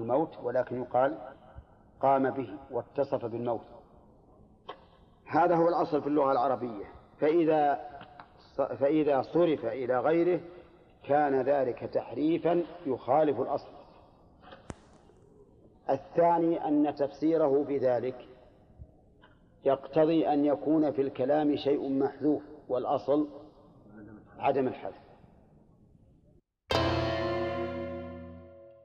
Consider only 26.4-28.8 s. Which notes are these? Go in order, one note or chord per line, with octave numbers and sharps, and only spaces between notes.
F2 B2 B3 E4 F4 C5 C#5 E5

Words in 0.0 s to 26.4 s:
الموت ولكن يقال قام به واتصف بالموت. هذا هو الأصل في اللغة العربية. فإذا فإذا صرف إلى غيره كان ذلك تحريفا يخالف الأصل. الثاني أن تفسيره بذلك يقتضي أن يكون في الكلام شيء محذوف والأصل عدم الحذف.